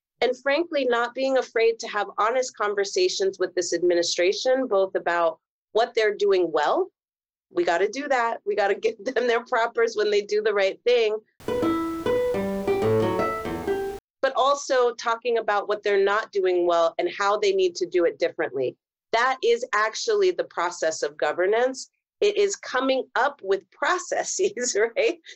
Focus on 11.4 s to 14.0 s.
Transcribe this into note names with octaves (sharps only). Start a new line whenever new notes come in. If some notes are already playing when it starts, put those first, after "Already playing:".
B4
E4
B4
G3
G4
A2
F#3
E5
E2
G4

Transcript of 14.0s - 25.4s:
but also talking about what they're not doing well and how they need to do it differently. That is actually the process of governance. It is coming up with processes, right,